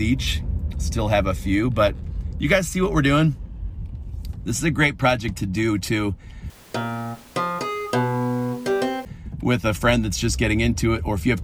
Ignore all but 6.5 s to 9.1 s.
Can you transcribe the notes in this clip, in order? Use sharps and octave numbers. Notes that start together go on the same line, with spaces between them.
A#2
F3
G#4
B2
G3
C4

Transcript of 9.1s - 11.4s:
with a friend that's just getting into it, or if you have